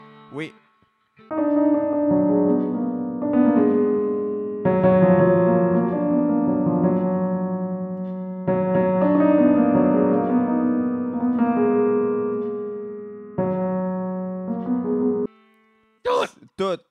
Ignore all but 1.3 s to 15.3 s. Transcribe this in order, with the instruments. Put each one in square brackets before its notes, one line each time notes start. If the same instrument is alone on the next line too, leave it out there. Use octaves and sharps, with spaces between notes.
[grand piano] D#4
D4
D#4
D4
D4
F#3
G#3
B3
A#3
D4
B3
A#3
G#3
F#3
F#3
F3
F#3
A#3
A#3
D4
B3
A#3
F#3
F3
F#3
F#3
F#3
D4
D4
D#4
B3
A#3
F#3
G#3
A#3
B3
D#4
A#3
B3
A#3
G#3
F#3
A#3
B3
G#3
B3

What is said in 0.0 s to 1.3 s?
Oui,